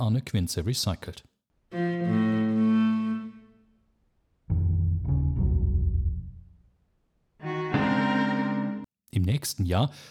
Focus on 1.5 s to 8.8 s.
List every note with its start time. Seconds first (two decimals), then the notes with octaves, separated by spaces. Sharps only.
1.73 F3
2.05 A2
2.52 A3
4.50 A1 F2 D#3
5.04 D#1 C#3
5.36 D#1 B1 F2 F#3
7.40 D#3 F#4
7.74 C#3 G#3 C4 D4 A#4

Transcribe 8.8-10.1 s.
Im nächsten Jahr